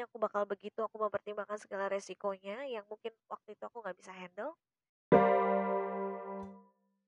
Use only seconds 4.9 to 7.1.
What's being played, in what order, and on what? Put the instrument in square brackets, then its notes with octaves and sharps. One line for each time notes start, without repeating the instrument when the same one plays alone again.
[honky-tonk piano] G3 A#4 C5 D5 F5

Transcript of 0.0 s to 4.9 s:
aku bakal begitu, aku mempertimbangkan segala resikonya yang mungkin waktu itu aku nggak bisa handle.